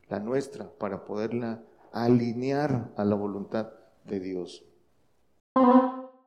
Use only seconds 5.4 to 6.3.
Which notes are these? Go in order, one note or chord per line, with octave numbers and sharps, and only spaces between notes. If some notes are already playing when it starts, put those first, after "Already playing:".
C4
B3
C4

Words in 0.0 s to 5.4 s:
la nuestra para poderla alinear a la voluntad de Dios,